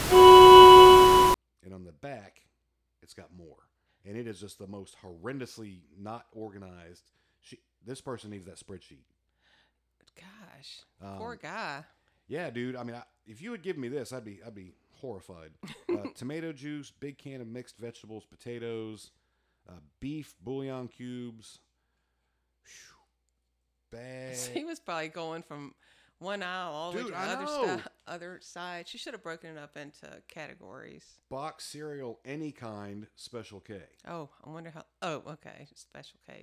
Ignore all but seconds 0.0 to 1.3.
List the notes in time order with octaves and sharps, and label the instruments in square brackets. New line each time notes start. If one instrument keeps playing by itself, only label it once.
[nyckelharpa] F#4 B5